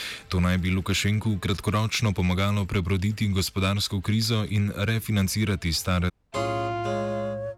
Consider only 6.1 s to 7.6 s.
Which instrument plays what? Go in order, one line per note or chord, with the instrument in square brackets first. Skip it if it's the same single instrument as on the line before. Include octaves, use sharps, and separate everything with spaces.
[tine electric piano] B1 A2 [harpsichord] C#4 G#4 C6 [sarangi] F4
[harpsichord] G#3 [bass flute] C#5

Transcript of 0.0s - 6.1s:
To naj bi Lukašenku kratkoročno pomagalo prebroditi gospodarsko krizo in refinancirati stare